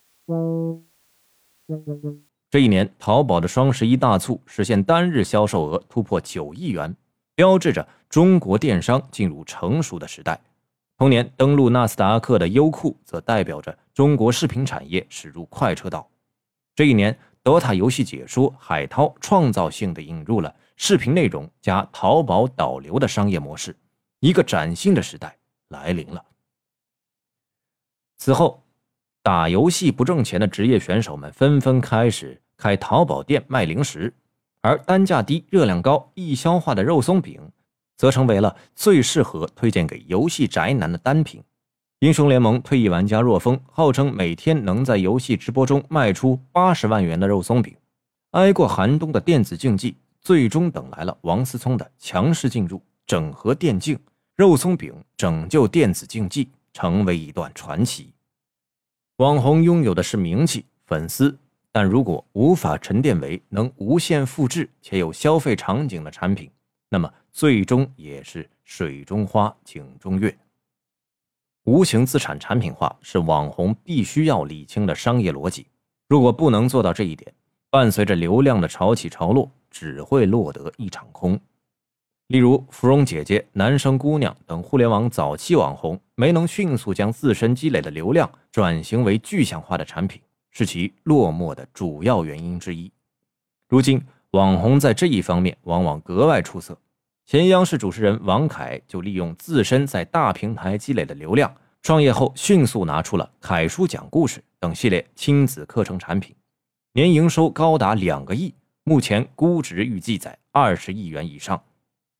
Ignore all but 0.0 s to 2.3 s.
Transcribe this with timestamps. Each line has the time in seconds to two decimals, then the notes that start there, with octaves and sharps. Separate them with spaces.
0.28 E3
1.69 D#3
1.87 D3
2.03 D3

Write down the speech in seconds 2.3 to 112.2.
这一年，淘宝的双十一大促实现单日销售额突破九亿元。标志着中国电商进入成熟的时代。同年登陆纳斯达克的优酷，则代表着中国视频产业驶入快车道。这一年，DOTA 游戏解说海涛创造性的引入了视频内容加淘宝导流的商业模式，一个崭新的时代来临了。此后，打游戏不挣钱的职业选手们纷纷开始开淘宝店卖零食。而单价低、热量高、易消化的肉松饼，则成为了最适合推荐给游戏宅男的单品。英雄联盟退役玩家若风号称每天能在游戏直播中卖出八十万元的肉松饼。挨过寒冬的电子竞技，最终等来了王思聪的强势进入，整合电竞，肉松饼拯救电子竞技，成为一段传奇。网红拥有的是名气、粉丝。但如果无法沉淀为能无限复制且有消费场景的产品，那么最终也是水中花、井中月。无形资产产品化是网红必须要理清的商业逻辑。如果不能做到这一点，伴随着流量的潮起潮落，只会落得一场空。例如，芙蓉姐姐、男生姑娘等互联网早期网红没能迅速将自身积累的流量转型为具象化的产品。是其落寞的主要原因之一。如今，网红在这一方面往往格外出色。前央视主持人王凯就利用自身在大平台积累的流量，创业后迅速拿出了《凯叔讲故事》等系列亲子课程产品，年营收高达两个亿，目前估值预计在二十亿元以上。